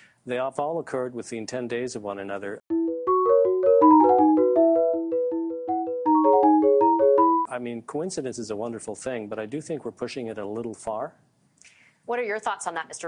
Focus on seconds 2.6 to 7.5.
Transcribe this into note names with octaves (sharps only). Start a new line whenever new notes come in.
E4
B4
F#4 C#6
A#4 C#5
F#4
A#4 C#5
D#4 B5
A#5
F#4 B4 G#5
F#5
D#4 G#5
F#4 B4
E4 E5
B4
E4
B4
E4
B4
E4 F#5
B4
D#4 A#5
C#6
G#4 C#5 A#5
F#5
D#4 G#5
G#4 C#5
E4 A#5
G#4 C#5
E4 B5